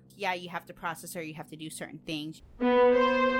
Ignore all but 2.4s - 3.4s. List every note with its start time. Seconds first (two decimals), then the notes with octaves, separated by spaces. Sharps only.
2.61 B3
2.93 C5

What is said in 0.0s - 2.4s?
Yeah, you have to process her, you have to do certain things.